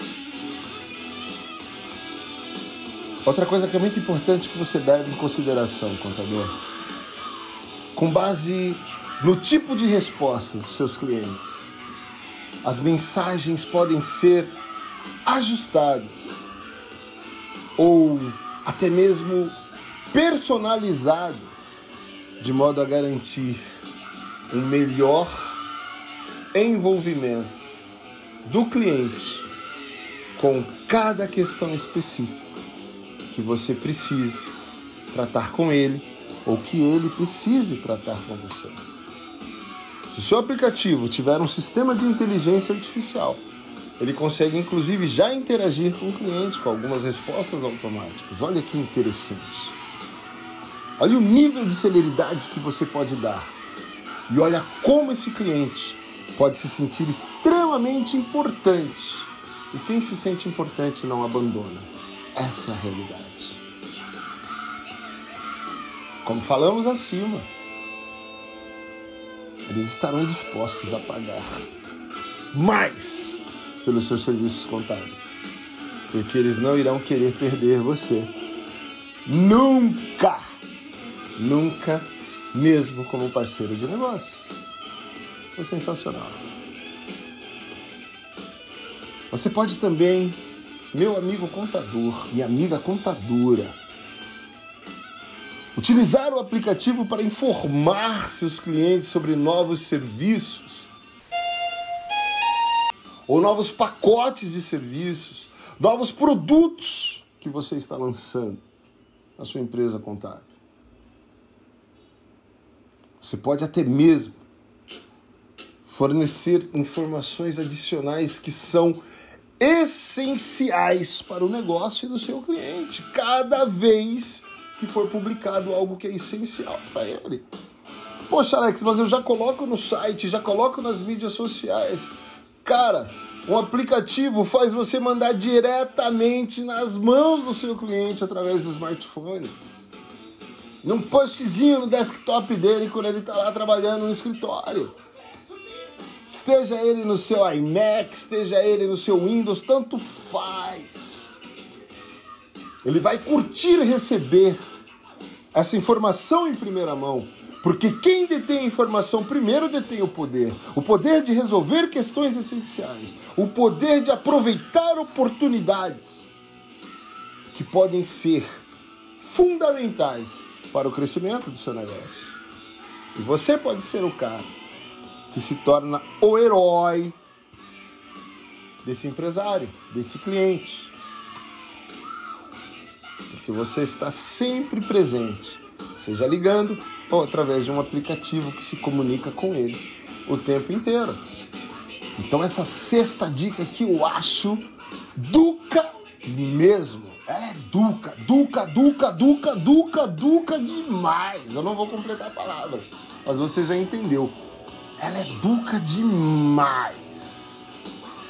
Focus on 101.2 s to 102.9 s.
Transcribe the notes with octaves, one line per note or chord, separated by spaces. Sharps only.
F5
G#5
A#5